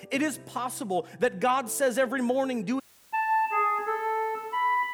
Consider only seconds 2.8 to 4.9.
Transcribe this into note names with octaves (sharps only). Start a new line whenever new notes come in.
A5
G#4
A4
B5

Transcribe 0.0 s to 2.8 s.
It is possible that God says every morning, do